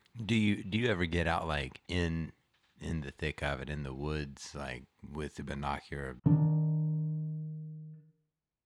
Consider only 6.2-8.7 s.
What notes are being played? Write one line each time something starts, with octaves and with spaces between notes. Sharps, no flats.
D#3 D4